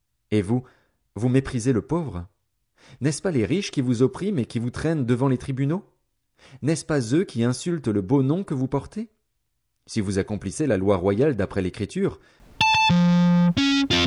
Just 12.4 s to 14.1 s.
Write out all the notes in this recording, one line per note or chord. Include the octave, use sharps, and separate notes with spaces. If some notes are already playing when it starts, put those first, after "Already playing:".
A5
A5
F3
C#4
C4 F4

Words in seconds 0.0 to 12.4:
Et vous, vous méprisez le pauvre? N'est-ce pas les riches qui vous oppriment et qui vous traînent devant les tribunaux? N'est-ce pas eux qui insultent le beau nom que vous portez? Si vous accomplissez la loi royale d'après l'écriture,